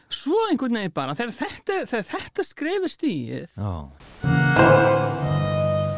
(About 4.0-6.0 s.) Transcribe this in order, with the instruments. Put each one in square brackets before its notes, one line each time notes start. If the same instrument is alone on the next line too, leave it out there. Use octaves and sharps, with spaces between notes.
[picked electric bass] C#3 E3 [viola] A#3 F#5
[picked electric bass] A2 D3 C4 [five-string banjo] E3 C5
[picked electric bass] G2 D3 [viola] D#5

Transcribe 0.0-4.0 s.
Svo einhvern veginn bara, þegar þetta, þegar þetta skrefur stíð, Já,